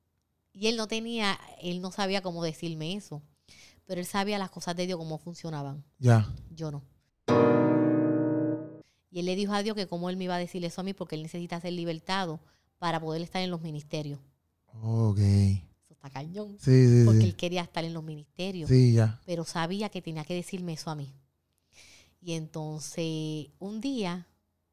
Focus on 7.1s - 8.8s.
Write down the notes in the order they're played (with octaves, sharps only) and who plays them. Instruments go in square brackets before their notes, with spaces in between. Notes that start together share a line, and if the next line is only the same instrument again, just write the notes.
[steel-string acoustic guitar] G#2 B2 D3 D#3